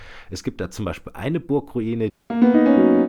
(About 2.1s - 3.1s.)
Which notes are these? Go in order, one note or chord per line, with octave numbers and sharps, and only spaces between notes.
A#3
B3
D#4
C#4
F#3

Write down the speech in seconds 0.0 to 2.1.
Es gibt da zum Beispiel eine Burgruine,